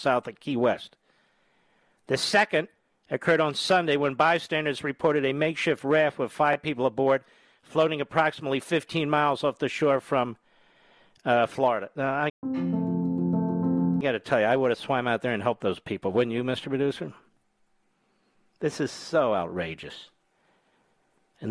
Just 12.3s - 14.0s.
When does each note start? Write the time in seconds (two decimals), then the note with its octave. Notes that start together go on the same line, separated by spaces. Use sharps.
12.43 C4
12.57 F3
12.73 A3
12.88 F3
13.03 C4
13.18 F3
13.33 A3
13.49 F3
13.63 C4
13.78 F3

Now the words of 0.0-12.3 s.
south of Key West. The second occurred on Sunday when bystanders reported a makeshift raft with five people aboard floating approximately 15 miles off the shore from uh, Florida. I